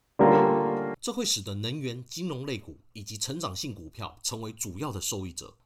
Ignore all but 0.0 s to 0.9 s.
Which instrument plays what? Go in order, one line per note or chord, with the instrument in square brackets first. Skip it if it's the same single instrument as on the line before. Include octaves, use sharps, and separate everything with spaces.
[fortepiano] D3 G3 A#3 C#4 F4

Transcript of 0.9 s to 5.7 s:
这会使得能源、金融类股以及成长性股票成为主要的受益者。